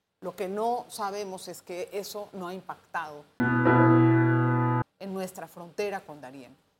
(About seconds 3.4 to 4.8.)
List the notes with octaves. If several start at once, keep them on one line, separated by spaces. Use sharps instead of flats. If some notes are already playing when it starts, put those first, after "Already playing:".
Already playing: B2 B3 E4
B2 B3 E4